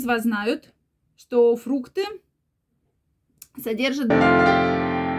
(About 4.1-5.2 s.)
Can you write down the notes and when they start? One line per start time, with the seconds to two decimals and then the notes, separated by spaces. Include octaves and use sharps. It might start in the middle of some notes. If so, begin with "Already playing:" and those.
Already playing: F2 C3 D#3 A3 D4 D5
4.21 F4 F5
4.39 F5
4.46 G4 G5